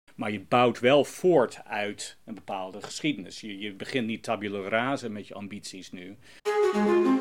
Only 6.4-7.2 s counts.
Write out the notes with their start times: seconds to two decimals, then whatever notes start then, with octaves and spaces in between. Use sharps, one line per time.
6.46 G#4
6.63 F#4
6.74 G#3
6.87 F4
7.04 C4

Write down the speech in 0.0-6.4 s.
Maar je bouwt wel voort uit een bepaalde geschiedenis. Je, je begint niet tabula rasa met je ambities nu.